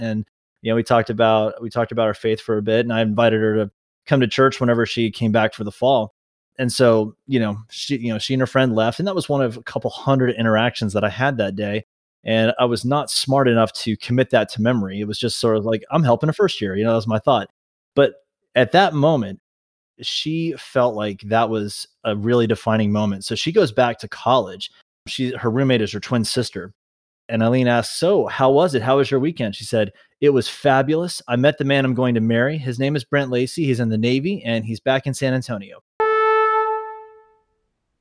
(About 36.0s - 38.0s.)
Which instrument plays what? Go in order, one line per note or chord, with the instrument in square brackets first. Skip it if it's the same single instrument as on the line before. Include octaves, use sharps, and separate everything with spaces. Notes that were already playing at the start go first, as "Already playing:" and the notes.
Already playing: [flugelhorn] A4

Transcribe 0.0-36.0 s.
and you know we talked about we talked about our faith for a bit and i invited her to come to church whenever she came back for the fall and so you know she you know she and her friend left and that was one of a couple hundred interactions that i had that day. And i was not smart enough to commit that to memory. It was just sort of like i'm helping a first year you know that was my thought. But at that moment she felt like that was a really defining moment. So she goes back to college. She her roommate is her twin sister. And eileen asked so how was it? How was your weekend? She said it was fabulous. I met the man i'm going to marry. His name is brent lacey. He's in the navy and he's back in san antonio